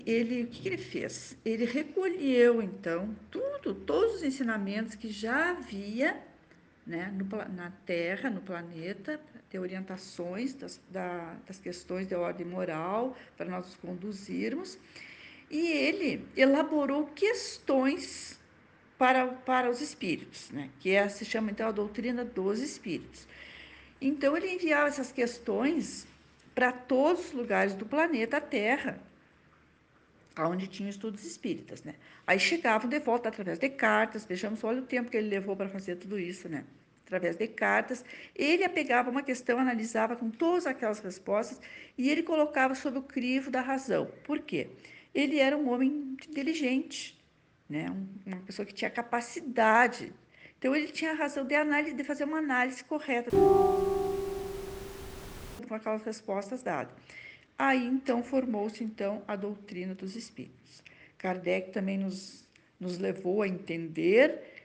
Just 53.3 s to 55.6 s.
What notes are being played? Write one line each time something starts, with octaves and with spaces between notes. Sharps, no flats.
D#4 F#4 G4